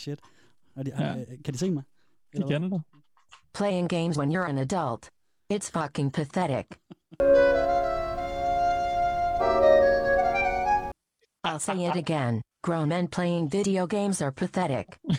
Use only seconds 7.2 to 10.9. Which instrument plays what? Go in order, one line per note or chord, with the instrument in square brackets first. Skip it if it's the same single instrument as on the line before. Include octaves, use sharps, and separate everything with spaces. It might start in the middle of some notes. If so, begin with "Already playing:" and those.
Already playing: [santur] C#4 F4 G#4 C5
[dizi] B4
E5
F5
E5
F5
F5
[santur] F#3 A#3 D#4 G4 [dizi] E5
[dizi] D#5
C#5
C#5
F#5
F5
G5
F#5
G#5